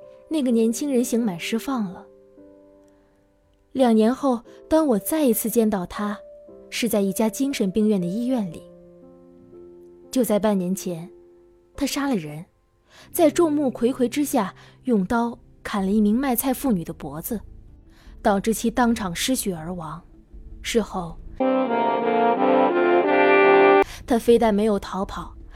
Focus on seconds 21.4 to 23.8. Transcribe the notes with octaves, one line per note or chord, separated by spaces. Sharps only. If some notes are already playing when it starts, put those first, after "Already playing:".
Already playing: G2 G3 C4
D2 C3 F3 A#3
F2 D3 F3 A#3
G2 D3 F3 G3 C4
D2 D3 F3 C4 F4
F2 C3 F3 D4 G4
D2 C3 F3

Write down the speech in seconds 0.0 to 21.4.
那个年轻人刑满释放了。两年后，当我再一次见到他，是在一家精神病院的医院里。就在半年前，他杀了人，在众目睽睽之下用刀砍了一名卖菜妇女的脖子，导致其当场失血而亡。事后，